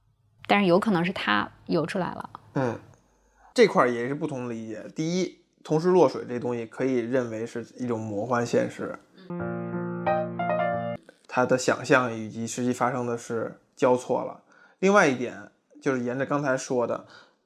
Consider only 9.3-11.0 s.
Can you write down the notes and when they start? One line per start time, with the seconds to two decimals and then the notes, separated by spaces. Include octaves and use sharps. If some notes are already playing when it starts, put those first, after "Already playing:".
Already playing: F3
9.40 A#2
9.73 F3
10.06 A#2 D#5 G5
10.39 F3 F5
10.49 D#5
10.59 D5 F5
10.72 A#2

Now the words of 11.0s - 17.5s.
他的想象以及实际发生的是交错了。另外一点就是沿着刚才说的，